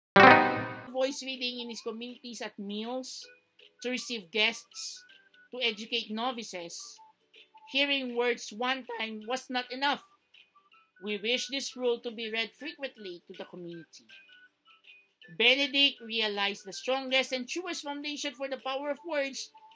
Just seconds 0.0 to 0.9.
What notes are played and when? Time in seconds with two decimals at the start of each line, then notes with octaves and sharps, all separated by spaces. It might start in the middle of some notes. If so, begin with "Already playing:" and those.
0.16 G3
0.20 F#4
0.23 C4
0.27 B3
0.31 D#4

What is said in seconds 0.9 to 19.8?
voice reading in his communities at meals, to receive guests, to educate novices. Hearing words one time was not enough. We wish this rule to be read frequently to the community. Benedict realized the strongest and truest foundation for the power of words